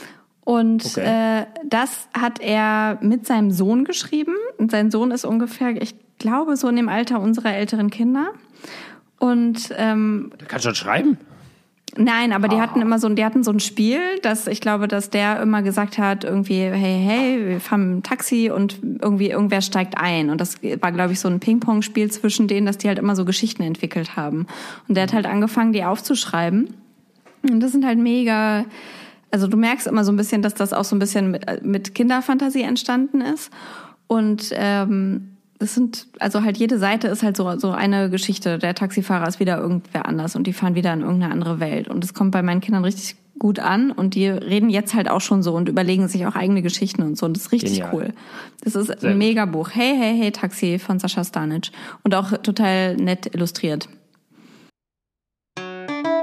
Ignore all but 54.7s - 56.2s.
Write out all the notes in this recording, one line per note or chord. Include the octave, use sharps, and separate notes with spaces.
F#3
D4
E4